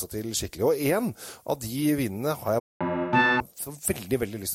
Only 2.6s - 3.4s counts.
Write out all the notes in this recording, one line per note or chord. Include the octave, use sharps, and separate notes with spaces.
F2
B2 A5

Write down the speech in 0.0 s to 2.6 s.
seg til skikkelig. Og én av de vinene har